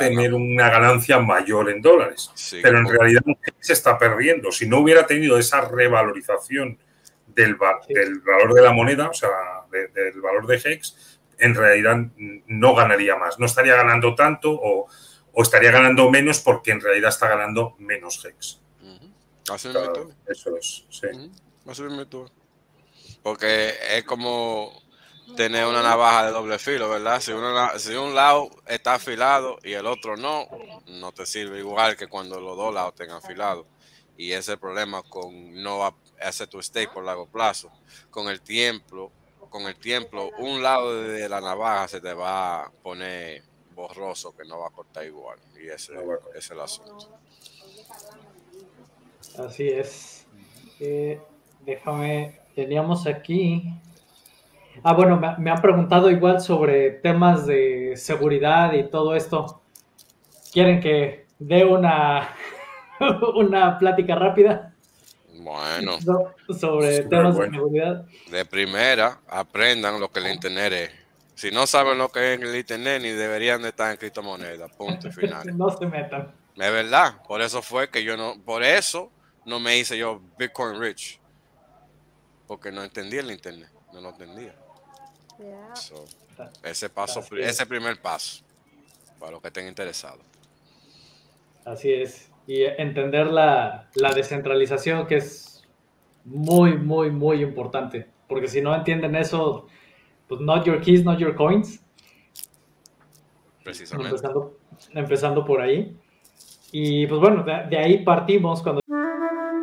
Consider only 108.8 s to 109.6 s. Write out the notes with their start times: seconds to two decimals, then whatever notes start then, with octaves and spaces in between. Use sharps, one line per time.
108.89 D4
109.04 E4
109.19 E4
109.34 E4